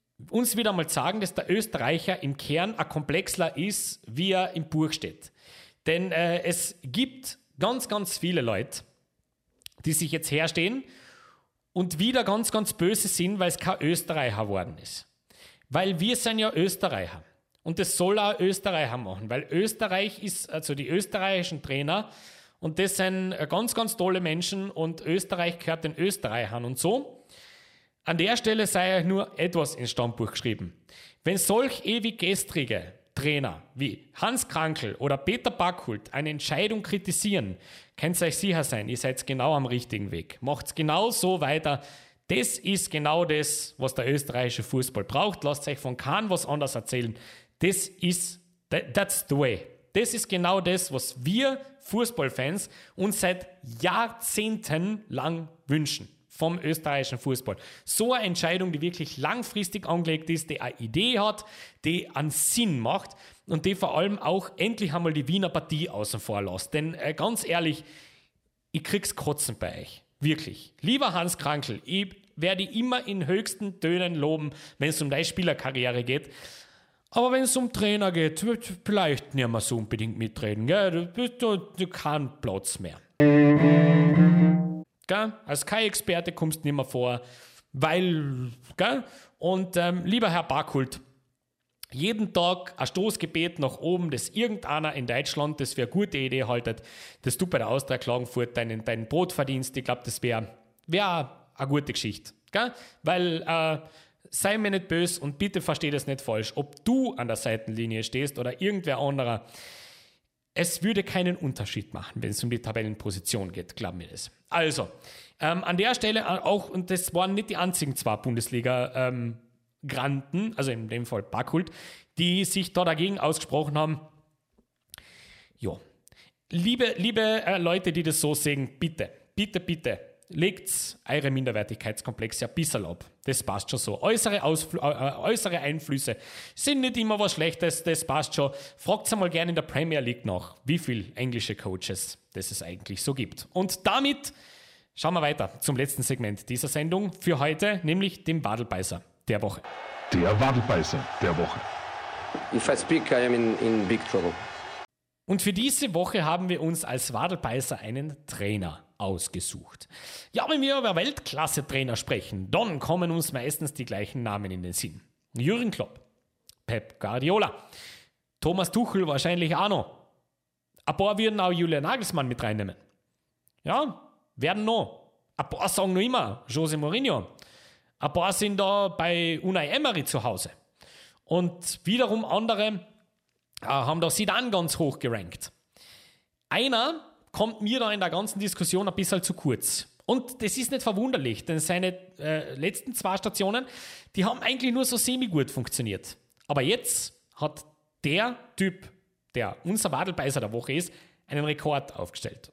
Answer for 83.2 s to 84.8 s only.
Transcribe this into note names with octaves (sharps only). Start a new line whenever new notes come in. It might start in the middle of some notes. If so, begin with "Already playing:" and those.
Already playing: D3
D3 E3
D#3 F3